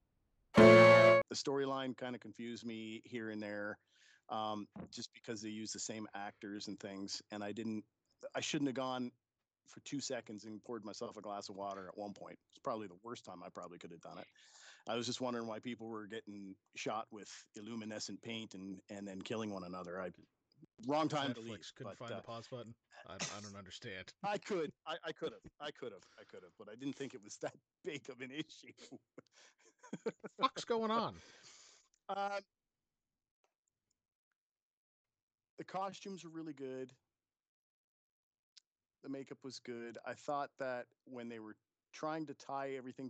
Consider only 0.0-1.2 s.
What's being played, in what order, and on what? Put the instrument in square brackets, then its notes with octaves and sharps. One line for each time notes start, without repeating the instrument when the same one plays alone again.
[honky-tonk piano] A#2 F3 A3 [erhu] C#5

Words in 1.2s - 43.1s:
The storyline kind of confused me here and there um, just because they use the same actors and things. And I didn't, I shouldn't have gone for two seconds and poured myself a glass of water at one point. It's probably the worst time I probably could have done it. I was just wondering why people were getting shot with illuminescent paint and and then killing one another. I wrong time to leave. Netflix couldn't but, find uh, the pause button. I, I don't understand. I could, I, I could have, I could have, I could have, but I didn't think it was that big of an issue. What's going on? Um, the costumes were really good. The makeup was good. I thought that when they were trying to tie everything